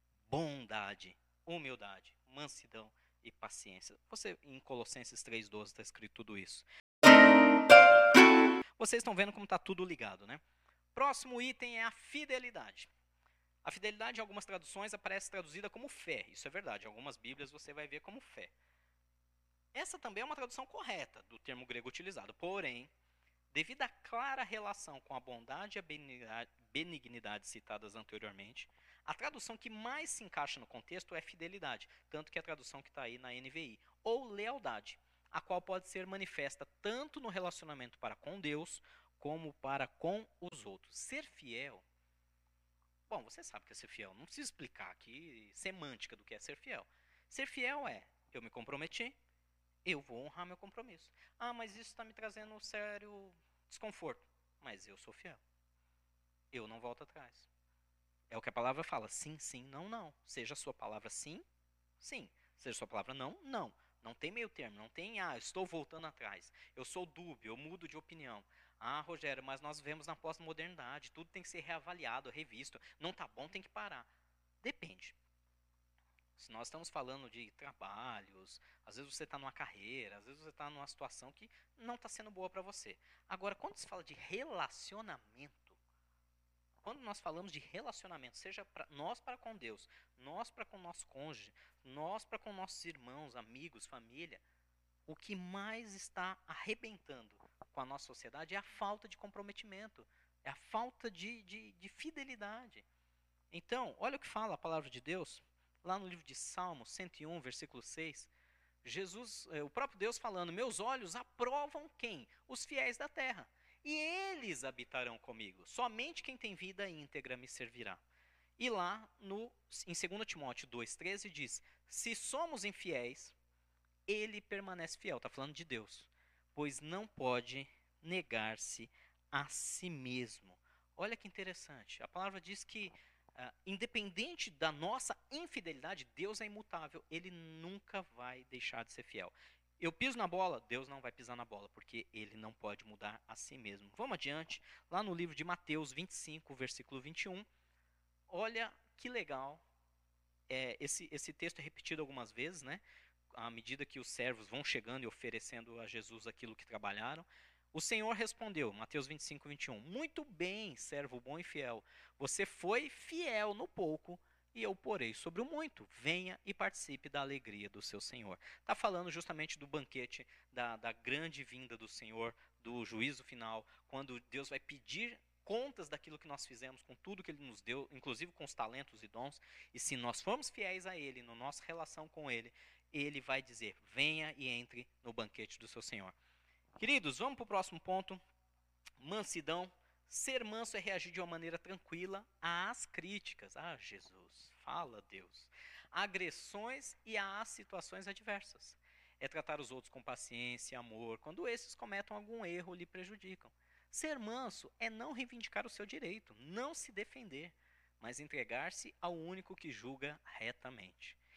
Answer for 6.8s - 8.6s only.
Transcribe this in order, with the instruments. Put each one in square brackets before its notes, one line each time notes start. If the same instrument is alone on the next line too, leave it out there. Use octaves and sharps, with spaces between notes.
[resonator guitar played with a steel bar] A3 C4 D4 D#4 A#4 D#5
C5 D5 F5
C4 E4 F#4 A4